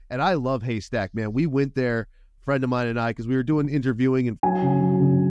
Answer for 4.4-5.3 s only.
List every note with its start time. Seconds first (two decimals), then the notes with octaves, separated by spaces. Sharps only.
4.43 F#3 G#5
4.62 C#3
4.81 F#3
5.00 C#3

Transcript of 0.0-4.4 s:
And I love Haystack, man. We went there, friend of mine and I, because we were doing interviewing and